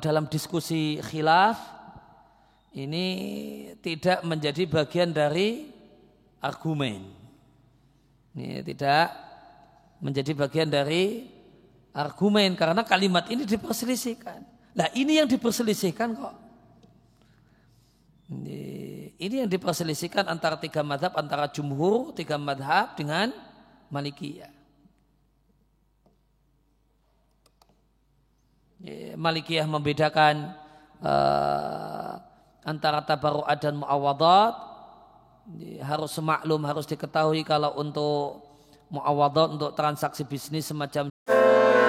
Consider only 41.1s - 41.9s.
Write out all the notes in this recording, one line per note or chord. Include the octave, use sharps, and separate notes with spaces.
B2 A3 C4 C5
B4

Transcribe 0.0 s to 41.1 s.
dalam diskusi khilaf ini tidak menjadi bagian dari argumen. Ini tidak menjadi bagian dari argumen karena kalimat ini diperselisihkan. Nah ini yang diperselisihkan kok. Ini yang diperselisihkan antara tiga madhab, antara jumhur, tiga madhab dengan malikiyah. Malikiyah membedakan uh, antara tabaru'at dan muawadat harus semaklum harus diketahui kalau untuk muawadot untuk transaksi bisnis semacam